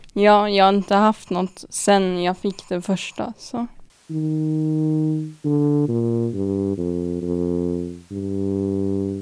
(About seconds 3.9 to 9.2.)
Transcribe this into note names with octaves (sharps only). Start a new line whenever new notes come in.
D#3
D3
A#2
G2
F2
F2
G2